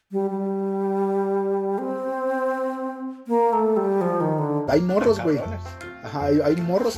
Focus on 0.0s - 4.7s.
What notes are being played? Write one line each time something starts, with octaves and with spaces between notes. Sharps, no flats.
G3
G3
C4
A#3
A3
G3
F3
D#3
D3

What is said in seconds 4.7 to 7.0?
hay morros, güey. hay, hay morros